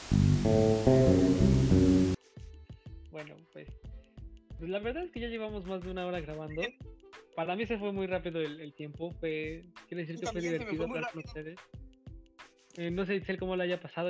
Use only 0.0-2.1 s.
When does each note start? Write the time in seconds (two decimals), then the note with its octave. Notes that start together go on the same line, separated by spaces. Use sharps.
0.11 G1
0.45 A2
0.87 C3
1.07 F#2
1.40 C2
1.71 F#2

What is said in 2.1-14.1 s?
Bueno, pues, pues la verdad es que ya llevamos más de una hora grabando. Para mí se fue muy rápido el, el tiempo. Fue, quiero decir que fue divertido rápido. ustedes. Eh, no sé, Itzel, cómo la haya pasado.